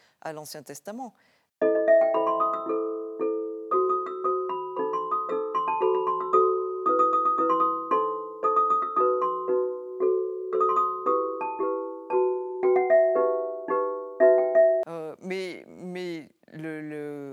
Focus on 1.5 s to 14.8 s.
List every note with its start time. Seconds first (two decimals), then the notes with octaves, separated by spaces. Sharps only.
1.62 E4 A4 C5 D#5
1.75 D#5
1.88 E5
2.01 G5
2.14 E4 A4 C5 B5
2.27 C6
2.40 D#6
2.53 E6
2.66 E4 A4 C5
3.19 E4 A4 C5
3.71 F#4 C5 D#6
3.89 D#6
4.06 E6
4.24 F#4 C5 D#6
4.49 B5
4.76 D#4 A4 C5 B5
4.93 C6
5.11 D#6
5.29 D#4 A4 C5 E6
5.55 C6
5.68 A5
5.81 F#4 A4 C5 B5
5.95 B5
6.07 C6
6.20 E6
6.33 F#4 A4 C5 D#6
6.86 E4 B4 D#6
6.99 D#6
7.13 D#6
7.25 D#6
7.38 E4 B4 D#6
7.49 C6
7.60 D#6
7.91 D#4 A4 C5 C6
8.43 D#4 A4 C5 D#6
8.56 D#6
8.70 D#6
8.82 E6
8.96 D#4 F#4 B4 D#6
9.22 C6
9.48 D#4 F#4 B4
10.00 F#4 A4 C5
10.53 F#4 A4 C5 E6
10.60 D#6
10.69 C6
10.76 D#6
11.06 E4 G4 B4 D#6
11.41 A5
11.59 E4 G4 B4
12.10 F#4 B4 A5
12.63 F#4 B4 G5
12.76 F#5
12.90 E5
13.15 D#4 G4 B4
13.68 D#4 G4 B4
14.20 D#4 F#4 B4 E5
14.38 G5
14.55 E5